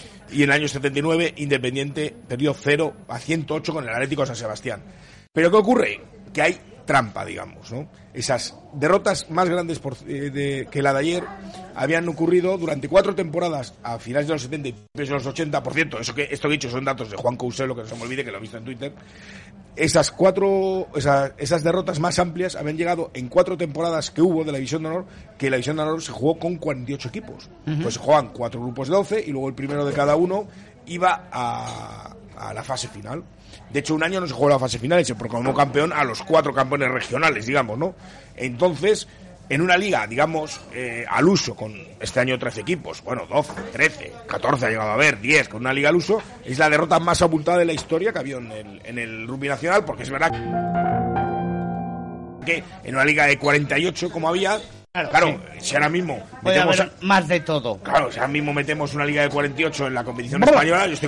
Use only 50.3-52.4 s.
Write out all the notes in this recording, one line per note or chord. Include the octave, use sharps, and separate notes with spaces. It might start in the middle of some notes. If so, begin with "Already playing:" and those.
Already playing: A#2 G5
F3
F5
F3
F5
F#5
A#2
A#2 G5
F3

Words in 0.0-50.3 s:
Y en el año 79, Independiente perdió 0 a 108 con el Atlético de San Sebastián. Pero ¿qué ocurre? Que hay trampa, digamos, ¿no? Esas derrotas más grandes por- eh, de- que la de ayer habían ocurrido durante cuatro temporadas a finales de los 70 y de los 80. Por cierto, eso que, esto que he dicho son datos de Juan Couselo, que no se me olvide que lo he visto en Twitter. Esas cuatro, esa- esas derrotas más amplias habían llegado en cuatro temporadas que hubo de la División de Honor, que la División de Honor se jugó con 48 equipos. Ujú. Pues se jugaban cuatro grupos de 12 y luego el primero de cada uno iba a, a la fase final. De hecho, un año no se jugó la fase final y se proclamó campeón a los cuatro campeones regionales, digamos, ¿no? Entonces, en una liga, digamos, eh, al uso, con este año 13 equipos, bueno, 12, 13, 14 ha llegado a haber, 10, con una liga al uso, es la derrota más abultada de la historia que había en el, en el rugby nacional, porque es verdad